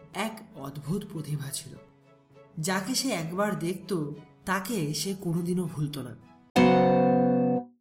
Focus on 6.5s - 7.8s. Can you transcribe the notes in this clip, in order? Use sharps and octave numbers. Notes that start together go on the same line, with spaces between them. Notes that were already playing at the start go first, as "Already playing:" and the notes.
C#3 F#3 B3 C5 D5 F#5